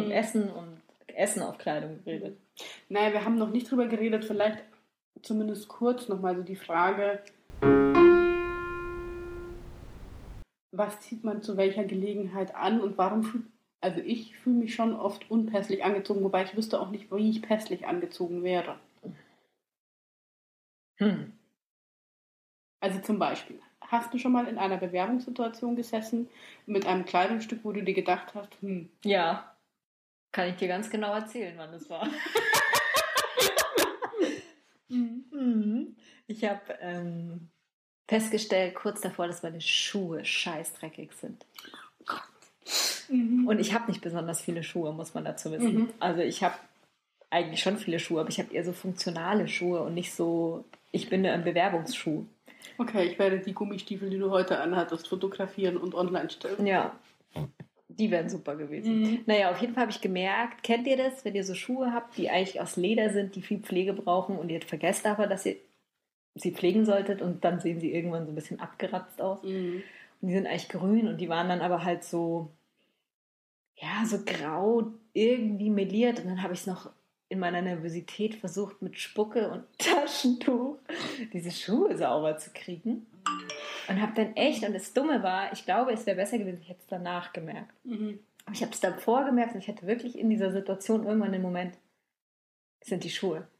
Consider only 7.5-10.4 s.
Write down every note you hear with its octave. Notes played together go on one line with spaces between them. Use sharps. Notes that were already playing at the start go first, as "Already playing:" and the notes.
C#3
F4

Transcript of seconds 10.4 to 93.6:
was zieht man zu welcher Gelegenheit an und warum fühlt, also ich fühle mich schon oft unpässlich angezogen, wobei ich wüsste auch nicht, wie ich pässlich angezogen wäre. Hm. Also zum Beispiel, hast du schon mal in einer Bewerbungssituation gesessen mit einem Kleidungsstück, wo du dir gedacht hast, hm, Ja. Kann ich dir ganz genau erzählen, wann das war. Mhm. Ich habe ähm, festgestellt, kurz davor, dass meine Schuhe scheißdreckig sind. Und ich habe nicht besonders viele Schuhe, muss man dazu wissen. Mhm. Also ich habe eigentlich schon viele Schuhe, aber ich habe eher so funktionale Schuhe und nicht so, ich bin nur ein Bewerbungsschuh. Okay, ich werde die Gummistiefel, die du heute anhattest, fotografieren und online stellen. Ja, die wären super gewesen. Mhm. Naja, auf jeden Fall habe ich gemerkt, kennt ihr das, wenn ihr so Schuhe habt, die eigentlich aus Leder sind, die viel Pflege brauchen und ihr vergesst aber, dass ihr sie pflegen solltet und dann sehen sie irgendwann so ein bisschen abgeratzt aus. Mhm. Und die sind eigentlich grün und die waren dann aber halt so, ja, so grau irgendwie meliert. Und dann habe ich es noch in meiner Nervosität versucht, mit Spucke und Taschentuch diese Schuhe sauber zu kriegen. Und habe dann echt, und das Dumme war, ich glaube, es wäre besser gewesen, ich hätte es danach gemerkt. Mhm. Aber ich habe es davor gemerkt und ich hatte wirklich in dieser Situation irgendwann den Moment, es sind die Schuhe.